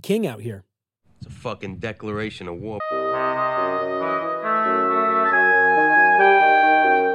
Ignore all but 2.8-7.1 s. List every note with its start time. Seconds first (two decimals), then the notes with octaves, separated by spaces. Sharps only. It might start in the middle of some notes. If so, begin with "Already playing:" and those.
Already playing: D#5
2.91 C2
3.13 C3
3.35 C3
3.57 F#2
3.79 F#2
4.00 E3
4.23 E3
4.44 A3 E5
4.66 F#2
4.88 A3
5.09 F#2
5.25 A5
5.32 F#2 G#5
5.53 F#2
5.75 D#3
5.96 F#2
6.18 G3 G5
6.40 D#3
6.62 D#3
6.84 F#2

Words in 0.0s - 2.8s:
King out here. It's a fucking declaration of war